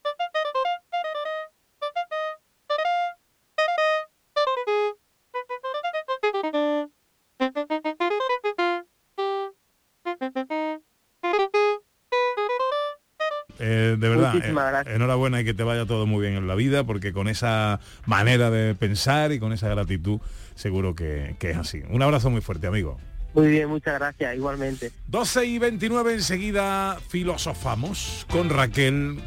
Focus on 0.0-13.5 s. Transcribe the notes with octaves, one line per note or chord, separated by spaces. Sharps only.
D5
F5
D#5
D5
C5
F5
F5
D#5
D5
D#5
D5
F5
D#5
D5
D#5
F5
D#5
F5
D#5
D5
C5
B4
G#4
B4
B4
C5
D5
F5
D#5
C5
G#4
G4
D#4
D4
C4
D4
D#4
D#4
F4
G#4
C5
B4
G#4
F4
G4
F4
C4
C4
D#4
F4
G#4
G4
G#4
B4
G#4
B4
C5
D5
D#5
D5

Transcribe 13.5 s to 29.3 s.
eh, de verdad. Muchísimas eh, gracias. enhorabuena y que te vaya todo muy bien en la vida, porque con esa manera de pensar y con esa gratitud, seguro que, que es así. Un abrazo muy fuerte, amigo. Muy bien, muchas gracias, igualmente. 12 y 29 enseguida filosofamos con Raquel,